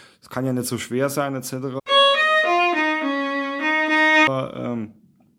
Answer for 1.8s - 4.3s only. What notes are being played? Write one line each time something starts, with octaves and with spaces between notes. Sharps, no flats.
C#5
D#5
F4
D#4
C#4
D#4
D#4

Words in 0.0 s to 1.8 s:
es kann ja nicht so schwer sein, etc.